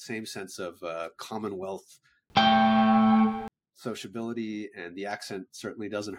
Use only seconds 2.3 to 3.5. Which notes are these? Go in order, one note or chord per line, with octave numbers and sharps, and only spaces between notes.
A3 G5